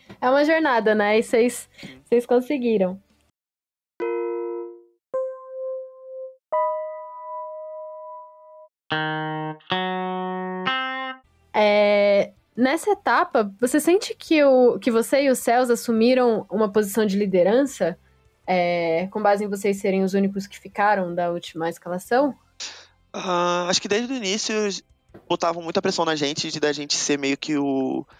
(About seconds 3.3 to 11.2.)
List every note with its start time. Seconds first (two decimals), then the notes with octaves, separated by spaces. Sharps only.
4.00 F4 A#4
5.14 C5
6.52 D#5 B5
8.92 D#3
9.72 F#3
10.67 C4